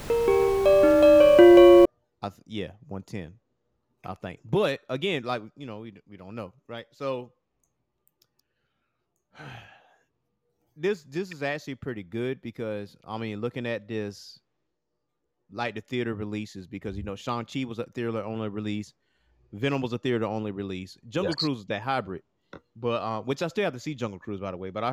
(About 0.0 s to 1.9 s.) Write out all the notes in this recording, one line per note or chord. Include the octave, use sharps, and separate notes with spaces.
A#4
G4
G4
D5
D#4
D5
C#5
F4
C#5